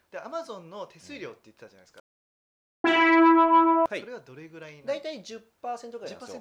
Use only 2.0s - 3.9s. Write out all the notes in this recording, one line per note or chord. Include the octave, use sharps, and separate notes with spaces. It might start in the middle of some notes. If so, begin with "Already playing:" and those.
E4